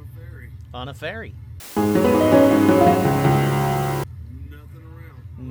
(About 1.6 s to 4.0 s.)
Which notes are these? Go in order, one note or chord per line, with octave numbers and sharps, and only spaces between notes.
G#2 G#3 G#4
F#3
B3 B4
G#2
D#5
F#3 C#4 C#5
G#2
F#3
F4
F#3 F#4
C#2
C#2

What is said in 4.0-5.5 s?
Nothing around.